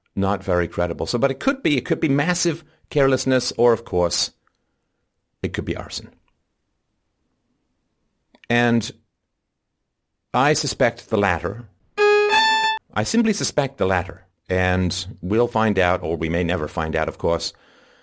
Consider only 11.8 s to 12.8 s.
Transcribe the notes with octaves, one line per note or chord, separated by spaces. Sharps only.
G#4
A5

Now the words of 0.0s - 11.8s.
Not very credible. So, but it could be, it could be massive carelessness, or of course, it could be arson. And I suspect the latter.